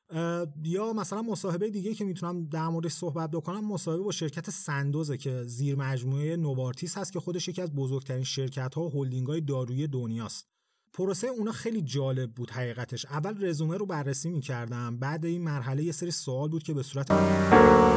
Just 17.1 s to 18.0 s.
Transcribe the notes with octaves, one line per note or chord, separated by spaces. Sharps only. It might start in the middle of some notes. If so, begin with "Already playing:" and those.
Already playing: F#2 D#3 G3
D2 D3 F#3 A#3